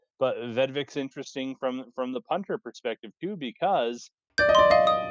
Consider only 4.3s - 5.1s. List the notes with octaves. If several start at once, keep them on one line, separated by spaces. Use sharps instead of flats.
D5 G6
D#5
D5 C6
D#5 F5
D#6